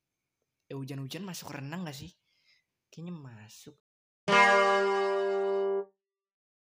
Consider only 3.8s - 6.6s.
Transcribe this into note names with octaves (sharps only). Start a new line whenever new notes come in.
G3 A#3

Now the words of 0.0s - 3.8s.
eh hujan-hujan masuk renang gak sih kayaknya masuk